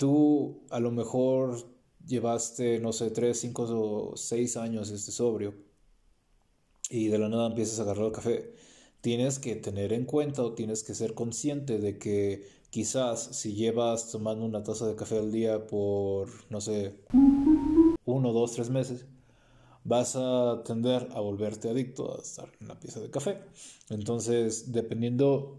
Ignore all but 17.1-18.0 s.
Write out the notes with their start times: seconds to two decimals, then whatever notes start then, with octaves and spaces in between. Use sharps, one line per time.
17.14 B3
17.18 C#4
17.46 D#4
17.76 E4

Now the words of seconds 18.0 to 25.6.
uno, dos, tres meses, vas a tender a volverte adicto a estar en la pieza de café. Entonces, dependiendo